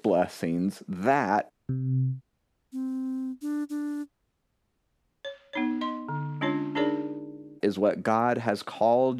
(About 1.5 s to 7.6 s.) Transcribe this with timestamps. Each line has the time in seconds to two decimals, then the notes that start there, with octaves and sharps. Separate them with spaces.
1.69 C3
2.72 C4
3.42 D4
3.70 D4
5.25 C#5
5.53 B3 D#4 C#5
5.81 D#5 C6
6.09 D3
6.41 G#3 C#4 D4 F4 C#5
6.75 D4 D#4 G#4 A#4 C#5 D5